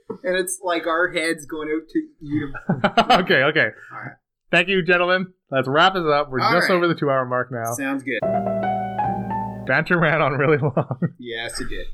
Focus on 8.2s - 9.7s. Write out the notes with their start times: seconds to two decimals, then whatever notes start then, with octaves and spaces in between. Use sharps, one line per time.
8.21 B1 A#2 G3 E5
8.34 F5
8.46 E5
8.63 F#5
8.98 G#5
9.04 B1 A#2 G3 G5
9.30 A5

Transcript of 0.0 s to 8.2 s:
And it's like our heads going out to eat 'em. okay, okay. All right. Thank you, gentlemen. Let's wrap this up. We're All just right. over the two hour mark now. Sounds good.